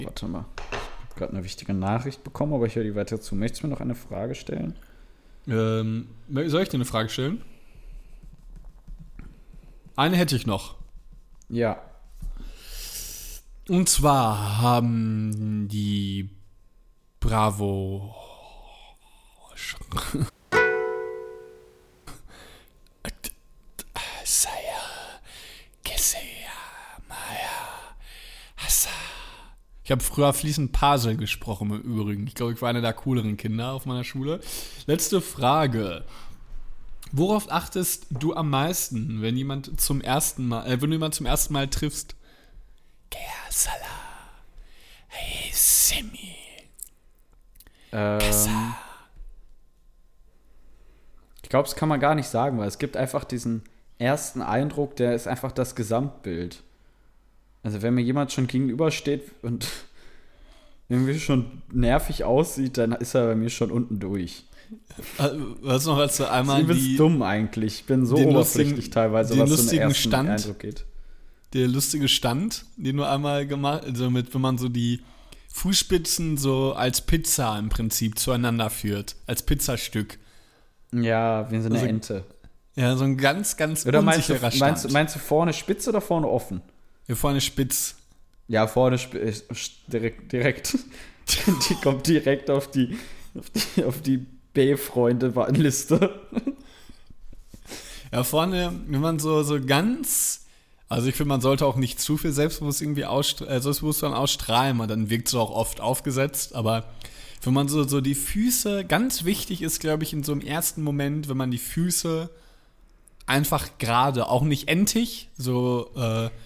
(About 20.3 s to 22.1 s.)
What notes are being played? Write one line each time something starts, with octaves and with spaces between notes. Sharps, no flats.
F#4 A4 B4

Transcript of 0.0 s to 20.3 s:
warte mal. Ich habe gerade eine wichtige Nachricht bekommen, aber ich höre die weiter zu. Möchtest du mir noch eine Frage stellen? Ähm, soll ich dir eine Frage stellen? Eine hätte ich noch. Ja. Und zwar haben die Bravo